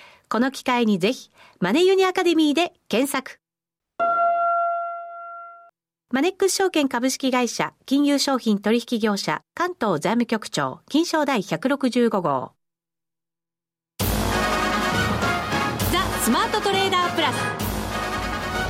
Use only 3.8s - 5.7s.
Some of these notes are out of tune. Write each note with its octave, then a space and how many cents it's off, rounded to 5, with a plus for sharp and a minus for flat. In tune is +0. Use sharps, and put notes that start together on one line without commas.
F5 -30